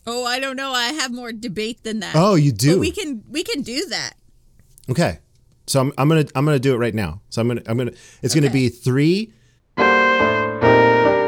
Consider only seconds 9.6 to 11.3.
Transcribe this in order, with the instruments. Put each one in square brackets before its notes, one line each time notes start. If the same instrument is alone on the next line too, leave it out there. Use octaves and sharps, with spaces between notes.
[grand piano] G3 A#3 F#4 A4 [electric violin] C5
[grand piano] A2 A3 D4 A4
[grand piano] A#2 A3 C4 D#4 G4 [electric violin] A#4
[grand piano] G3 D4 G4